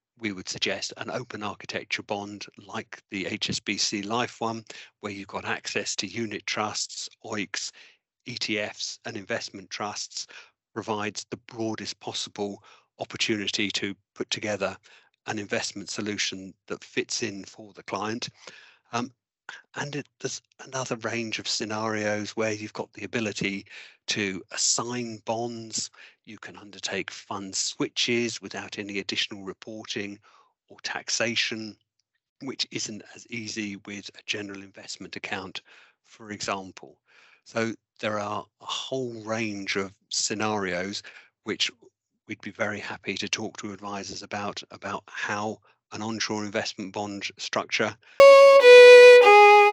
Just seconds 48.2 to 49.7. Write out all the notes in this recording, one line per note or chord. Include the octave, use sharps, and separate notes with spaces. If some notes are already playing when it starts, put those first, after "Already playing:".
Already playing: C#5
B4
G#4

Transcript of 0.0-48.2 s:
we would suggest an open architecture bond like the HSBC Life one, where you've got access to unit trusts, OEICs, ETFs, and investment trusts, provides the broadest possible opportunity to put together an investment solution that fits in for the client. Um, and it, there's another range of scenarios where you've got the ability to assign bonds. You can undertake fund switches without any additional reporting or taxation, which isn't as easy with a general investment account, for example. So there are a whole range of scenarios which we'd be very happy to talk to advisors about about how an onshore investment bond structure